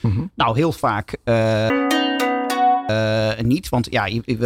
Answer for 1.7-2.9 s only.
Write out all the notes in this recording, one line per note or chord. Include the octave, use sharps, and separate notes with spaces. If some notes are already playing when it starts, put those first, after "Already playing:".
Already playing: B3 C#4
D#4
B3
F#4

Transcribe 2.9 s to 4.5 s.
niet. Want ja,